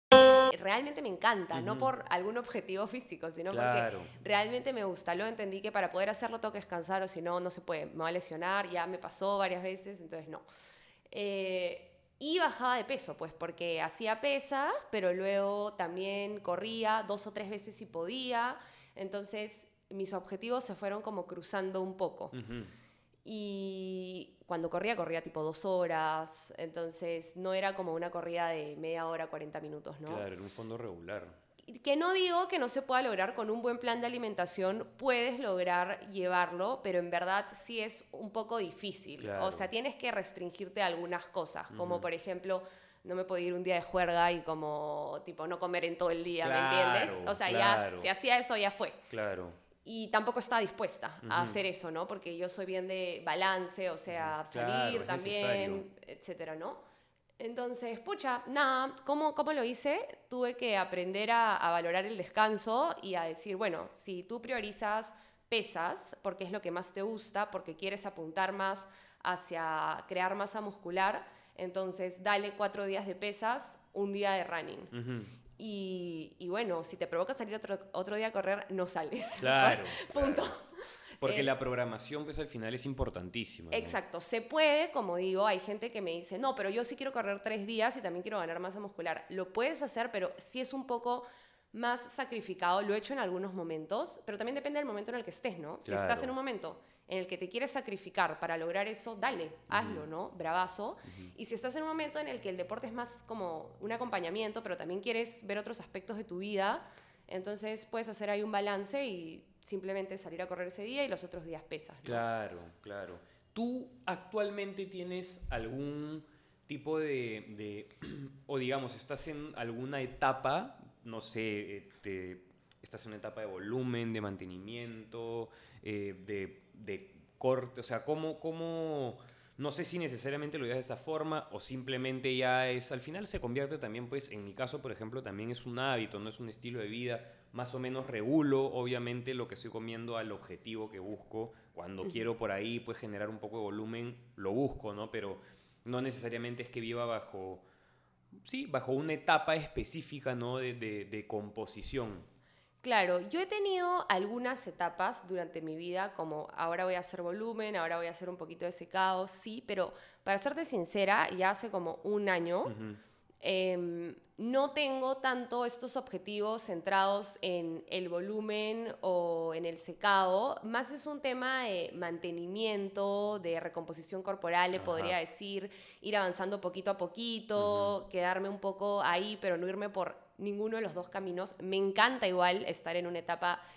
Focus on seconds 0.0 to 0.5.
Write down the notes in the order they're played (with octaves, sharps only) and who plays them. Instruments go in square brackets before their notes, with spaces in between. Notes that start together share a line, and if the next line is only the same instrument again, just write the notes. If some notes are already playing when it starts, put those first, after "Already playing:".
[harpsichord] C4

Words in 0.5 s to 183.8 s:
realmente me encanta, no Ujú. por algún objetivo físico, sino Claro. porque realmente me gusta. Luego entendí que para poder hacerlo tengo que descansar o si no, no se puede. Me va a lesionar, ya me pasó varias veces, entonces no. Eh, y bajaba de peso, pues, porque hacía pesas, pero luego también corría dos o tres veces si podía. Entonces, mis objetivos se fueron como cruzando un poco. Y cuando corría, corría tipo dos horas. Entonces, no era como una corrida de media hora, 40 minutos, ¿no? Claro, en un fondo regular. que no digo que no se pueda lograr con un buen plan de alimentación, puedes lograr llevarlo, pero en verdad sí es un poco difícil. Claro. O sea, tienes que restringirte algunas cosas, como por ejemplo, no me puedo ir un día de juerga y como tipo no comer en todo el día, ¿me Claro, entiendes? O sea, claro. ya si hacía eso ya fue. Claro. Y tampoco estaba dispuesta a hacer eso, ¿no? Porque yo soy bien de balance, o sea. Claro, salir también, etcétera, ¿no? Entonces, pucha, nada, ¿cómo, ¿cómo lo hice? Tuve que aprender a, a valorar el descanso y a decir, bueno, si tú priorizas pesas, porque es lo que más te gusta, porque quieres apuntar más hacia crear masa muscular, entonces dale cuatro días de pesas, un día de running. Y, y bueno, si te provoca salir otro, otro día a correr, no sales. Claro, Punto. Porque Eh, la programación, pues al final es importantísima. ¿no? Exacto, se puede, como digo, hay gente que me dice, no, pero yo sí quiero correr tres días y también quiero ganar masa muscular. Lo puedes hacer, pero sí es un poco más sacrificado. Lo he hecho en algunos momentos, pero también depende del momento en el que estés, ¿no? Si estás en un momento en el que te quieres sacrificar para lograr eso, dale, hazlo, ¿no? Bravazo. Y si estás en un momento en el que el deporte es más como un acompañamiento, pero también quieres ver otros aspectos de tu vida, entonces puedes hacer ahí un balance y simplemente salir a correr ese día y los otros días pesas. ¿no? Claro, claro. ¿Tú actualmente tienes algún tipo de, de- o digamos, estás en alguna etapa, no sé, eh, te- estás en una etapa de volumen, de mantenimiento, eh, de, de corte, o sea, ¿cómo, cómo, no sé si necesariamente lo digas de esa forma o simplemente ya es, al final se convierte también, pues, en mi caso, por ejemplo, también es un hábito, no es un estilo de vida, más o menos regulo, obviamente, lo que estoy comiendo al objetivo que busco. Cuando quiero por ahí, pues, generar un poco de volumen, lo busco, ¿no? Pero no necesariamente es que viva bajo, sí, bajo una etapa específica, ¿no? De, de- de composición. Claro, yo he tenido algunas etapas durante mi vida, como ahora voy a hacer volumen, ahora voy a hacer un poquito de secado, sí, pero para serte sincera, ya hace como un año em, no tengo tanto estos objetivos centrados en el volumen o en el secado, más es un tema de mantenimiento, de recomposición corporal, le podría decir, ir avanzando poquito a poquito, quedarme un poco ahí, pero no irme por ninguno de los dos caminos. Me encanta igual estar en una etapa,